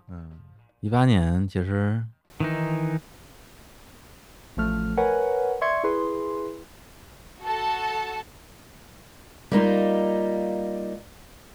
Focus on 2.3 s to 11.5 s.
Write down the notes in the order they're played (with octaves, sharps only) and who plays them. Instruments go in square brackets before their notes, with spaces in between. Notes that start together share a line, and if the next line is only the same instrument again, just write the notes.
[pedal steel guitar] D#3 E3 D#4
[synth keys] A1 F3 A3 F6
A#4 B4 C#5 F#5 G#5
D5 E5 C6 C#6 G#6 C#7
E4 G#4 B4 C6
[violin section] F#4 A4 A5
[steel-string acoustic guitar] G3 A#3 D#4 F4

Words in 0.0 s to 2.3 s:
嗯，一八年其实